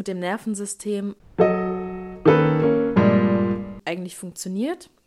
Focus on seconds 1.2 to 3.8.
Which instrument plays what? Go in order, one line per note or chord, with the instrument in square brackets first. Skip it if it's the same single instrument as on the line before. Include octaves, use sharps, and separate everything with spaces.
[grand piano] F#3 A4 D#5
D#3 A#3 C#4 A4 B4
A#3 C#4
G2 A#2 F3 G3 G#3 D4